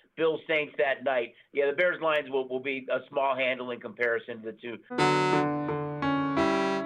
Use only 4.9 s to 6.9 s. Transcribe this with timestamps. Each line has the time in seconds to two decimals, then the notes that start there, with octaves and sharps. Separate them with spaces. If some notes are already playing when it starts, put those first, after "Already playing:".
Already playing: B3
4.98 D3 F#3
5.33 D3
5.69 D3
6.02 C#4
6.37 G3 E4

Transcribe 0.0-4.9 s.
Bills Saints that night. Yeah, the Bears Lions will, will be a small handle in comparison to the two